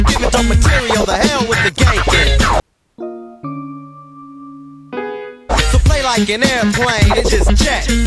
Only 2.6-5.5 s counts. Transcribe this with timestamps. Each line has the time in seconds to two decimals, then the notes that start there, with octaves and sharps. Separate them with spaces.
2.98 A#3 F4 D#5
3.43 D3 C#4 D6
4.93 B3 G#4